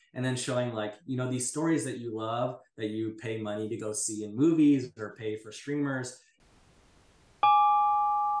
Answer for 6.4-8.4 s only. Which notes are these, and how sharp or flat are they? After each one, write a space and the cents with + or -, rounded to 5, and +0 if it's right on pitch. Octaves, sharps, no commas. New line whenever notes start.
G#5 +0 D6 +0